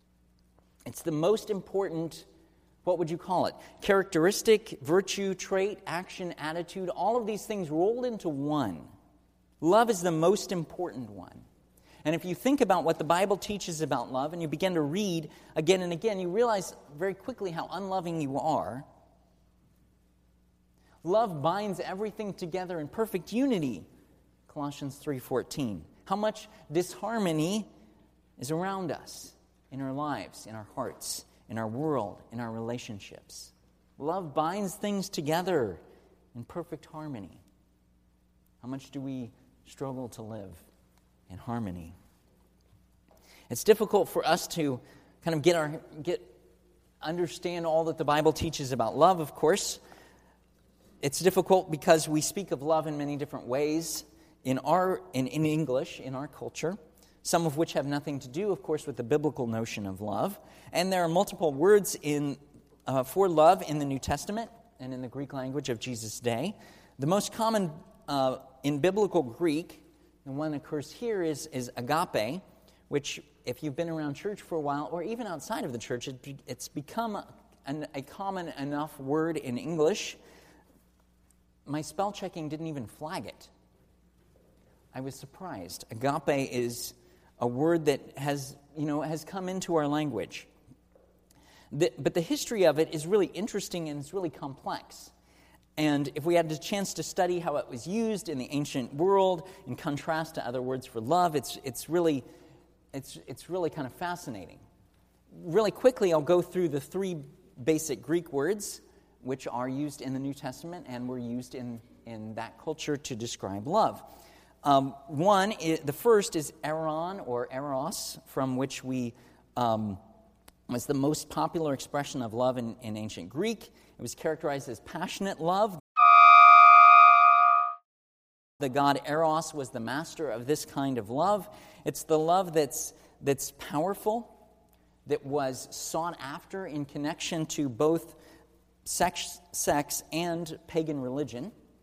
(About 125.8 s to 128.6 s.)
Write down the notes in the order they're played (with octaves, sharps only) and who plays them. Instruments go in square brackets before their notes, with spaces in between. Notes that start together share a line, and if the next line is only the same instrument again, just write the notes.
[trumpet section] F5 D6 D#6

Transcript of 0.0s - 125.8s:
It's the most important, what would you call it? Characteristic, virtue, trait, action, attitude, all of these things rolled into one. Love is the most important one. And if you think about what the Bible teaches about love and you begin to read again and again, you realize very quickly how unloving you are. Love binds everything together in perfect unity. Colossians 3:14. How much disharmony is around us in our lives, in our hearts, in our world, in our relationships. Love binds things together in perfect harmony. How much do we struggle to live in harmony. It's difficult for us to kind of get our get understand all that the Bible teaches about love, of course. It's difficult because we speak of love in many different ways in our in, in English, in our culture, some of which have nothing to do, of course, with the biblical notion of love. And there are multiple words in uh, for love in the New Testament and in the Greek language of Jesus' day. The most common uh, in biblical Greek the one of course, here is, is agape, which, if you've been around church for a while, or even outside of the church, it, it's become an, a common enough word in English. My spell checking didn't even flag it. I was surprised. Agape is a word that has, you know, has come into our language. The, but the history of it is really interesting and it's really complex. And if we had a chance to study how it was used in the ancient world in contrast to other words for love, it's, it's, really, it's, it's really kind of fascinating. Really quickly, I'll go through the three basic Greek words which are used in the New Testament and were used in, in that culture to describe love. Um, one, the first is eron or eros, from which we um, was the most popular expression of love in, in ancient Greek. It was characterized as passionate love.